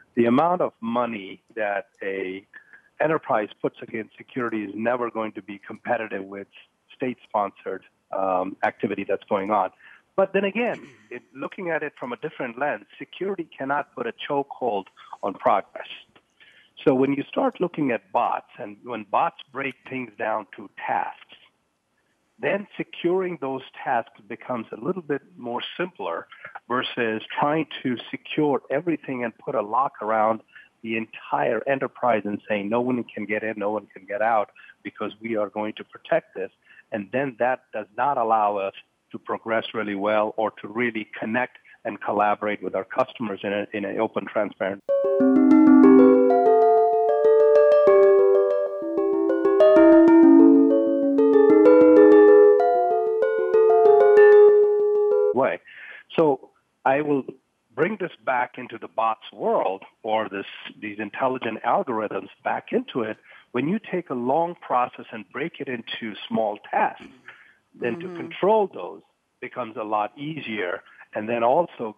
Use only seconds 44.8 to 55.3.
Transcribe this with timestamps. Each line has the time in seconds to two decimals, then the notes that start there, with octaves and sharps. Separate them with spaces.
44.89 C#5
45.04 G4
45.20 C4
45.36 D#4
45.51 D#4
45.67 C4
45.83 G4
45.99 B4
46.14 G4
46.30 F5
46.46 A4
46.62 F5
46.77 F5
46.93 A4
47.09 D5
47.25 A4
47.40 D5
47.55 D5
47.72 D5
47.87 G4
48.03 G4
48.19 B4
48.35 D5
48.51 D5
48.66 D5
48.82 E4
48.98 G4
49.13 E4
49.29 C5
49.45 G4
49.60 D#5
49.76 E4
49.92 E4
50.08 E4
50.23 C#4
50.39 A4
50.55 E4
50.70 C#5
50.87 C#4
51.03 C#4
51.18 A4
51.33 G#4
51.50 D#4
51.66 B4
51.81 D#4
51.97 G#4
52.12 G#4
52.28 B4
52.44 B4
52.60 F5
52.75 F#4
52.91 A4
53.07 A4
53.22 C5
53.39 F#4
53.54 A4
53.70 F5
53.85 G#4
54.00 C5
54.17 G#4
54.32 G#4
54.49 G#4
54.64 G#4
54.80 G#4
54.95 G#4
55.11 B4